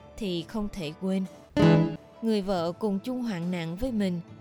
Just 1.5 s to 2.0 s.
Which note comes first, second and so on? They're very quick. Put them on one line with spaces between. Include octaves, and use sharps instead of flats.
D4 G#3 E3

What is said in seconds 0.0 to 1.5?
thì không thể quên.